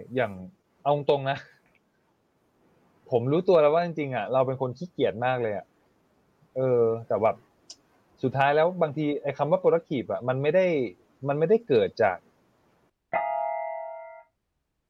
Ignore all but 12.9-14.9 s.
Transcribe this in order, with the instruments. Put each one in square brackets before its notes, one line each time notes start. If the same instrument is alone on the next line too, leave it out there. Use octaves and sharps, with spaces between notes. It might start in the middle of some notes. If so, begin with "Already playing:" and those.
[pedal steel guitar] E5 F5 G#5 A#5 D#6